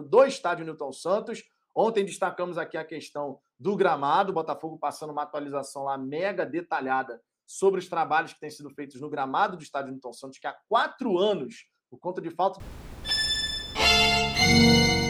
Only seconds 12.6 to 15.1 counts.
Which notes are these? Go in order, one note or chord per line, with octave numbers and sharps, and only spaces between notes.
A6
C#2 A4 F5
F#1 E3 A#3 F#5 C7